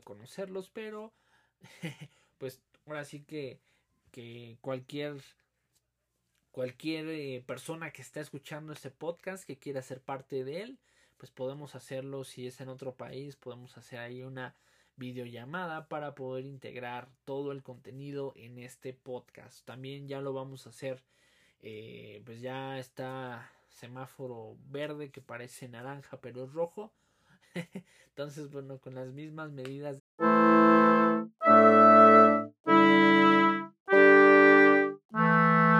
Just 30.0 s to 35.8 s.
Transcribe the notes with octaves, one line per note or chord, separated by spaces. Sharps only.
E3 A3 E4 A4 C5
A2 A3 D4 A4 E5
D3 G3 E4
D3 G3 D4 G4
E3 A3